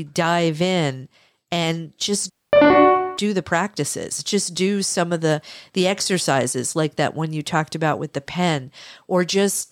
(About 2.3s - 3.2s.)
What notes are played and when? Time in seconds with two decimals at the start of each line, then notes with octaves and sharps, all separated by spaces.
2.53 D5
2.61 D4
2.70 F#4